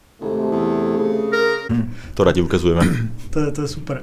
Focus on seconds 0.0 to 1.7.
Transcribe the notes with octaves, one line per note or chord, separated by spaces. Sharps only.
G#1 C3 A3
E2
C#3
A#4